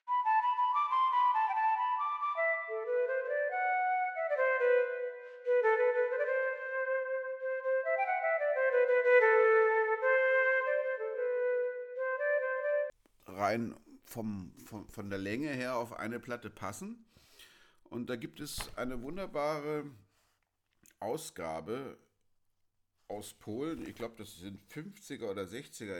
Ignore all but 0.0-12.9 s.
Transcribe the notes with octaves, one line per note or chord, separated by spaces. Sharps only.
B5
A5
B5
B5
D6
C6
B5
A5
G5
A5
B5
D6
D6
E5
A4
B4
C5
C5
D5
F#5
E5
D5
C5
B4
B4
A4
B4
B4
C5
D5
C5
C5
C5
E5
G5
F#5
E5
D5
C5
B4
B4
B4
A4
C5
D5
C5
A4
B4
C5
D5
C5
D5